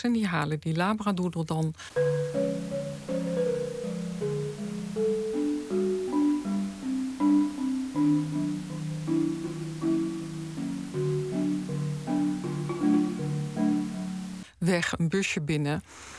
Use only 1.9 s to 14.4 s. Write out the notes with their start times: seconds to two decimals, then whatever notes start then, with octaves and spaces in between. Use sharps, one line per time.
1.96 D3 B4
2.34 F3 G#3 C#4 C#5
2.71 D3 C#5
3.09 F3 G#3 C#4 C5
3.27 C5
3.37 B4
3.46 D3 A#4
3.83 F3 G#3
4.21 D3 G#4
4.58 F3 G#3
4.96 G3 A4
5.33 B3 D4
5.70 G3 F#4
6.08 B3
6.13 D4
6.45 G3
6.83 C4
7.20 G3 D4
7.58 C4
7.94 D#3 D4
8.32 F#3 B3 D4
8.70 D#3
9.07 F#3 B3 D4 E4
9.44 D#3 F4
9.82 F#3 A#3 C#4 E4
10.19 D#3
10.57 F#3 A#3 C#4
10.94 D3 F#4
11.32 F#3 B3 D4
11.69 D3
12.06 F#3 B3 D4
12.44 D3 F4
12.69 F4
12.81 F#3 A3 D4
12.94 F4
13.19 D3
13.56 F#3 A3 D4
13.94 F#3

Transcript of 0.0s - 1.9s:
En die halen die labradoodle dan